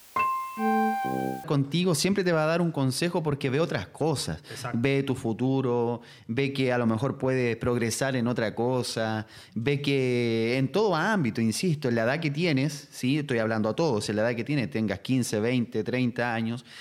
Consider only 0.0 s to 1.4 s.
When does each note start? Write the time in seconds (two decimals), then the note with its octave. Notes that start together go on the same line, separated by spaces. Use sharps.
0.16 C6 E7
0.58 A3 G5
1.04 C2